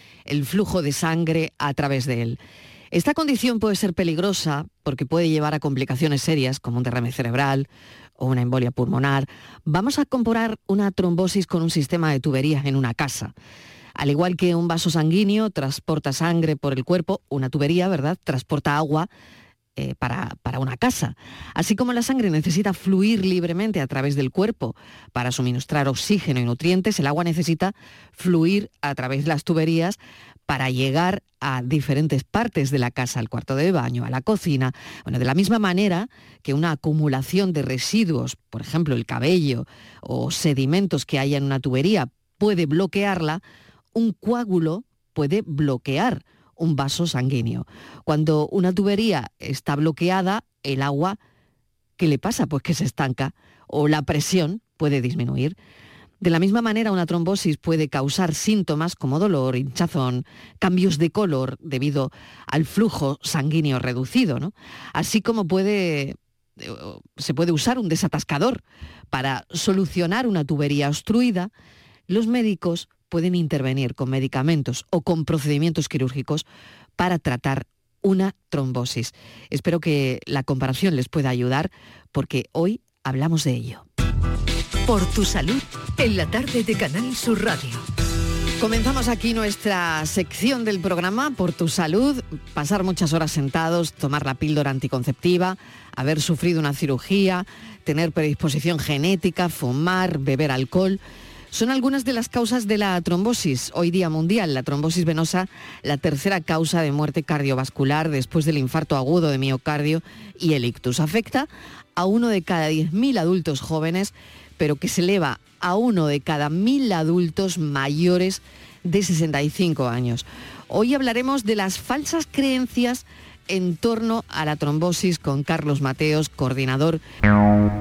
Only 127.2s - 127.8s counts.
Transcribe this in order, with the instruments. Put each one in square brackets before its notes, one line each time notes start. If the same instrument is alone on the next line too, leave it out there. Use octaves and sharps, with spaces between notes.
[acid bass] G#2